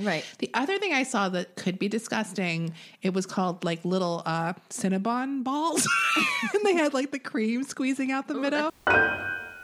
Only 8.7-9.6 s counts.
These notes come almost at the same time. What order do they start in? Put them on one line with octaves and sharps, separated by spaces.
F#6 D#7 G6